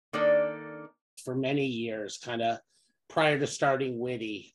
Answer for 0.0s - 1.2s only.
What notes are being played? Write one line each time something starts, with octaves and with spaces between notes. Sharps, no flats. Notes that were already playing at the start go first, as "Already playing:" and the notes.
D#3 A#3 D4 A4 D5